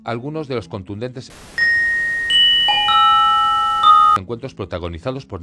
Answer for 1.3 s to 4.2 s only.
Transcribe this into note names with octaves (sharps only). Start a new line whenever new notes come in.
A#6
F#7
G#5
E6
D#6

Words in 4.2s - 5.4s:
encuentros protagonizados por